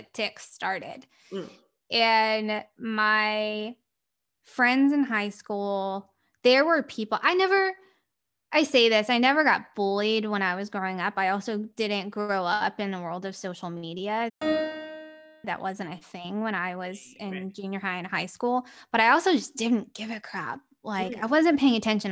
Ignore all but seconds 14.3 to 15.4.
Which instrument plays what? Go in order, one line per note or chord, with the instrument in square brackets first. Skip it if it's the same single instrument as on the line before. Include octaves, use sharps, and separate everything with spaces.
[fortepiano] D#4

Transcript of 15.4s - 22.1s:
That wasn't a thing when i was in junior high and high school. But i also just didn't give a crap like I wasn't paying attention.